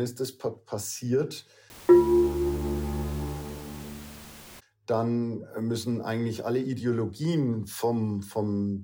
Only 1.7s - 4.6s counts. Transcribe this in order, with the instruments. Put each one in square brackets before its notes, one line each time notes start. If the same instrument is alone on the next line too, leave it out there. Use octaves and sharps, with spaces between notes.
[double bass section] D2 [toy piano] F4